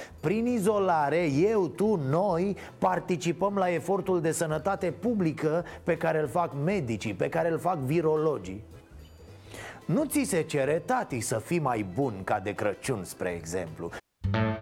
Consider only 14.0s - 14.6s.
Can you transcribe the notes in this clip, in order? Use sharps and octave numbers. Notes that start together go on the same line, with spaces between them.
G2
A2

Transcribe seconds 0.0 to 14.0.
Prin izolare, eu, tu, noi participăm la efortul de sănătate publică pe care îl fac medicii, pe care îl fac virologii nu ți se cere, tati, să fii mai bun ca de Crăciun, spre exemplu.